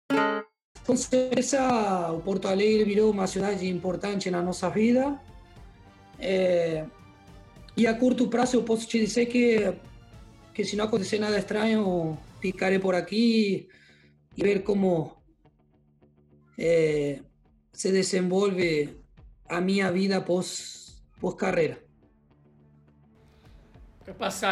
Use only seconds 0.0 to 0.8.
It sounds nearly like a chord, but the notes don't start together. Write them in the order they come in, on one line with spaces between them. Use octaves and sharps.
C#4 A4 G#3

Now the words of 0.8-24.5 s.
com certeza o Porto Alegre virou uma cidade importante na nossa vida. É, e a curto prazo eu posso te dizer que, que se não acontecer nada estranho, ficarei por aqui e ver como é, se desenvolve a minha vida pós, pós carreira. Para passar